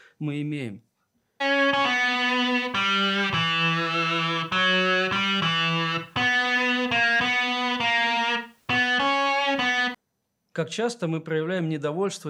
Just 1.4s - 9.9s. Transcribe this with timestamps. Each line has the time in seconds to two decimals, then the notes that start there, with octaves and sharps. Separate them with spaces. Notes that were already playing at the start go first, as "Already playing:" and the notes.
Already playing: C#4
1.73 C#4
1.84 B3
2.75 G3
3.34 E3
4.52 F#3
5.12 G3
5.42 E3
6.17 B3
6.91 A#3
7.21 B3
7.80 A#3
8.70 B3
9.00 C#4
9.59 B3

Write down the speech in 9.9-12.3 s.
Как часто мы проявляем недовольство